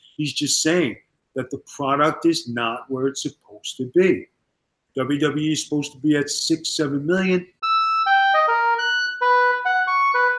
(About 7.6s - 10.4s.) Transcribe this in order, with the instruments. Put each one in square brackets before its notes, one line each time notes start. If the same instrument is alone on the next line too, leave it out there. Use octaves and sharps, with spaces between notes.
[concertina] E6
G5
D#5
A#4
F#6
B4
F#5
C#6
B4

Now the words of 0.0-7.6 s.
He's just saying that the product is not where it's supposed to be. WWE is supposed to be at six, seven million.